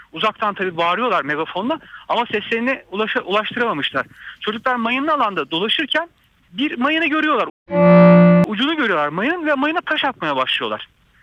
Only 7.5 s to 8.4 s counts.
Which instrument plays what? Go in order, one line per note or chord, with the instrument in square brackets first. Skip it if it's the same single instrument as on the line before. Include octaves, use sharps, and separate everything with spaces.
[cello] F3 D4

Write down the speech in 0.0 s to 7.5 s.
Uzaktan tabii bağırıyorlar megafonla ama seslerini ulaşa, ulaştıramamışlar. Çocuklar mayınlı alanda dolaşırken bir mayını görüyorlar.